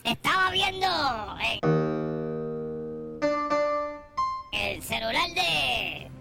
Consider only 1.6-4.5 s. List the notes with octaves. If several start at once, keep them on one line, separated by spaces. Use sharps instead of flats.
D#2
D4
D4
C6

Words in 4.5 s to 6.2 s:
el celular de